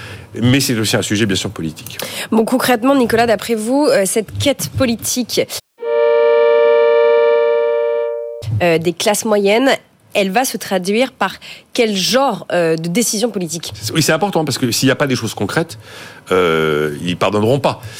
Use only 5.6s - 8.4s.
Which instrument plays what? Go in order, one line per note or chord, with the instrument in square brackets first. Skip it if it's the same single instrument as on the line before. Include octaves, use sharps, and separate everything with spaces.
[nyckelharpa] A#4 D5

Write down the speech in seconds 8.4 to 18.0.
euh, des classes moyennes, elle va se traduire par quel genre euh, de décision politique? Oui, c'est important parce que s'il n'y a pas des choses concrètes, euh, ils pardonneront pas.